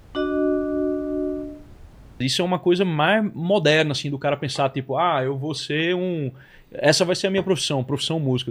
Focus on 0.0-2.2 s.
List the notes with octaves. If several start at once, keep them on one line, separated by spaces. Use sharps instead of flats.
D4 F#4 D#5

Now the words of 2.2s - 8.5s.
Isso é uma coisa mais moderna, assim, do cara pensar, tipo, ah, eu vou ser um... Essa vai ser a minha profissão, profissão música.